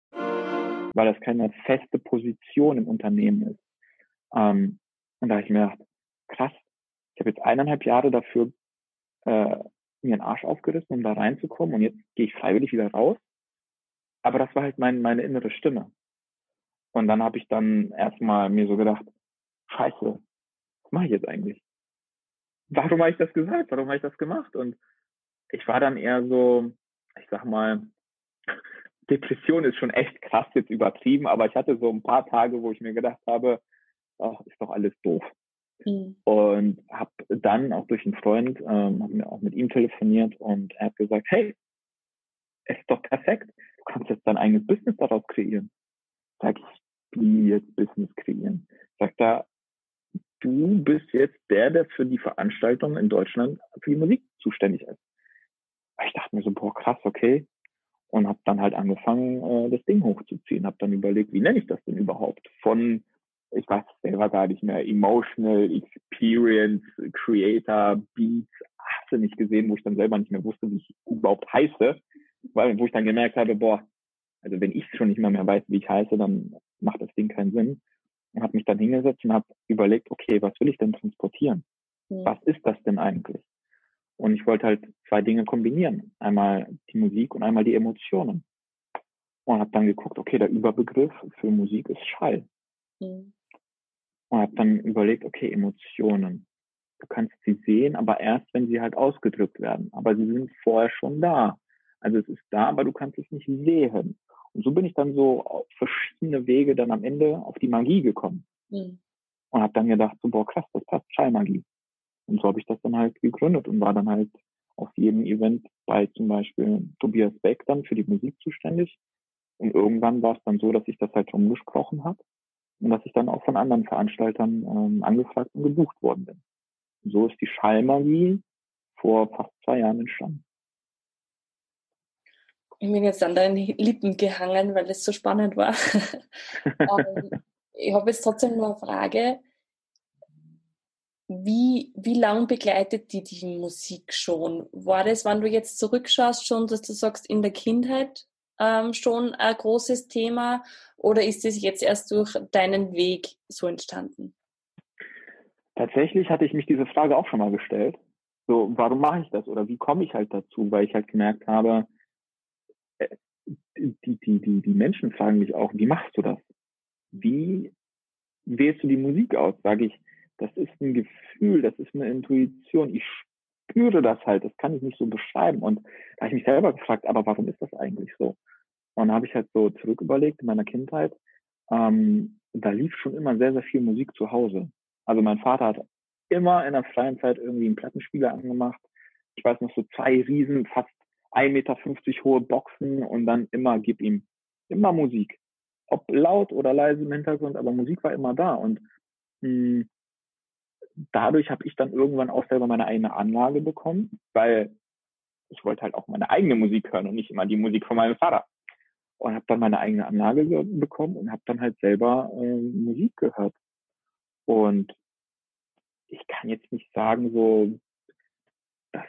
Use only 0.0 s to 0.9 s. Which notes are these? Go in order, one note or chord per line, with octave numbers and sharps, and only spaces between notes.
D#3 F#3 A#3 D4 F4
F4